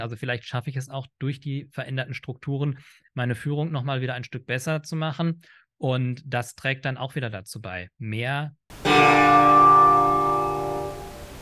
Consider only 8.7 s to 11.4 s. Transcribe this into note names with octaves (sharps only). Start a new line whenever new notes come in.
A#2 D3 G3